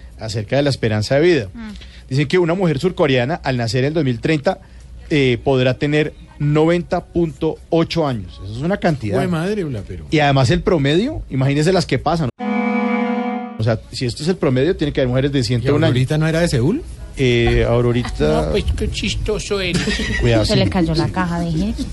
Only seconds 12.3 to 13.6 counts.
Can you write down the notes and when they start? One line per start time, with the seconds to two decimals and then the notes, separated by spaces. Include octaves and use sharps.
12.40 G#3 A#3 B3